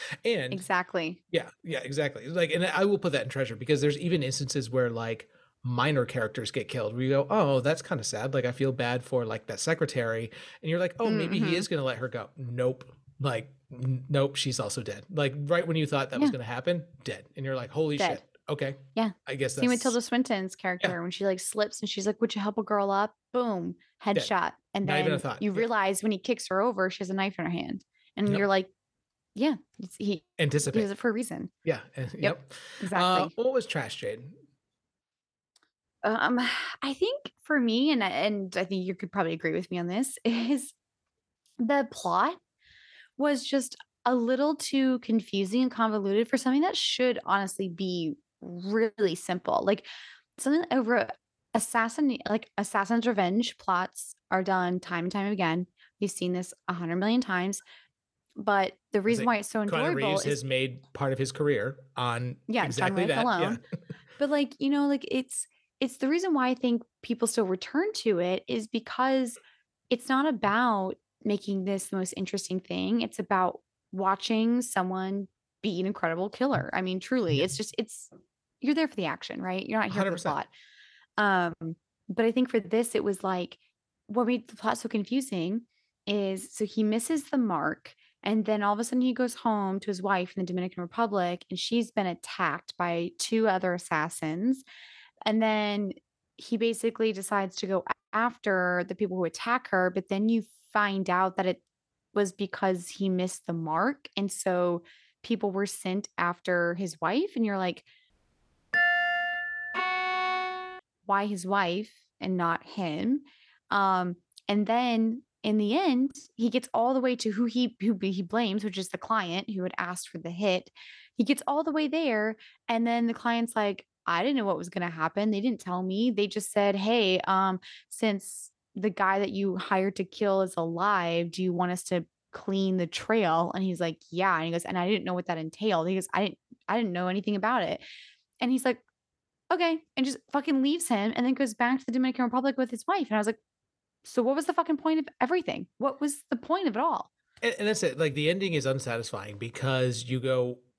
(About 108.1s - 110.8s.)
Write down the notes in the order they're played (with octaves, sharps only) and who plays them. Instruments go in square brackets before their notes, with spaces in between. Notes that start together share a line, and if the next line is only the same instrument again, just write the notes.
[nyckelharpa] F5 [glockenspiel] A6
[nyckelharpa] F#4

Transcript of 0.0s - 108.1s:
And exactly. yeah, yeah, exactly. Like, and I will put that in treasure because there's even instances where like minor characters get killed where you go, oh, that's kind of sad. Like I feel bad for like that secretary, and you're like, oh, maybe Mhm. he is going to let her go. Nope. Like, n- nope, she's also dead. Like right when you thought that was going to happen, dead, and you're like, holy Dead. shit. Okay. Yeah. I guess that's with Tilda Swinton's character when she like slips and she's like, "Would you help a girl up?" Boom, headshot, and Not even a then you Yeah. realize when he kicks her over, she has a knife in her hand, and Yep. you're like, "Yeah, it's, he, he does it for a reason." yeah. uh, Yep. Exactly. Uh, what was trash, Jade? Um, I think for me, and and I think you could probably agree with me on this, is the plot was just a little too confusing and convoluted for something that should honestly be really simple. Like something over assassin, like assassin's revenge plots are done time and time again. We've seen this a hundred million times. but the reason why it's so enjoyable Reeves is has made part of his career on Yeah, exactly that. alone. but like you know like it's it's the reason why i think people still return to it is because it's not about making this the most interesting thing. It's about watching someone be an incredible killer. I mean truly it's just it's you're there for the action right? You're not here for the plot. Um but i think for this it was like what made the plot so confusing is so he misses the mark and then all of a sudden he goes home to his wife in the Dominican Republic and she's been attacked by two other assassins. And then he basically decides to go after the people who attack her. But then you find out that it was because he missed the mark. And so people were sent after his wife. And you're like,